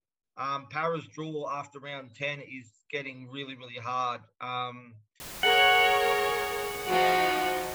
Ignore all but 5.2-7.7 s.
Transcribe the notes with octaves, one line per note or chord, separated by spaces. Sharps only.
G#4 A#4 C#5 F#5
F3 D#4 F#4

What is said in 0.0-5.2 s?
Um, Para's draw after round 10 is getting really, really hard, um,